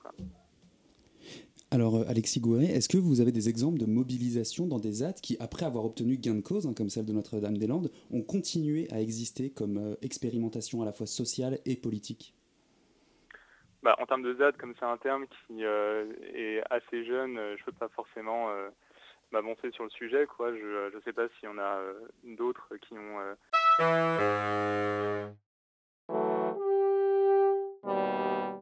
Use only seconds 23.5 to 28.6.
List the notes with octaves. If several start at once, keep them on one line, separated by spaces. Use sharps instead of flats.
E5
E3
G#2
E3 F#3 A3
G4
D#2 B2 G3